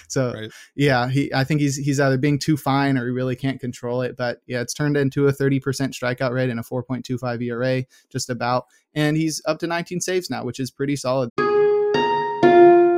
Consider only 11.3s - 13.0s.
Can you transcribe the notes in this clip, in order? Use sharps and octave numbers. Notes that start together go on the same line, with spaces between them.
G#4
A#5
F4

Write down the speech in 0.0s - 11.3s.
so right. yeah, he I think he's he's either being too fine or he really can't control it. But yeah, it's turned into a 30% strikeout rate and a 4.25 ERA, just about. And he's up to 19 saves now, which is pretty solid.